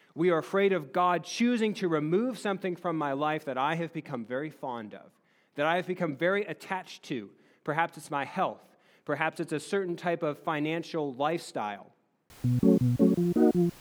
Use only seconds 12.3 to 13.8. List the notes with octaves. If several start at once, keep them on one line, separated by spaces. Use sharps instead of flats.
B2
F#3 A3 C#4
B2
F#3 A3 C#4
F3
A#3 D#4 F#4
F3